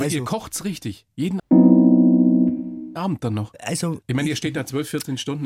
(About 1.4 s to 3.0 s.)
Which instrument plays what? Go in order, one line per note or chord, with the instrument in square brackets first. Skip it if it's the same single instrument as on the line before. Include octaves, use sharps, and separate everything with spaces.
[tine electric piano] F#3 B3 C4 D#4 E4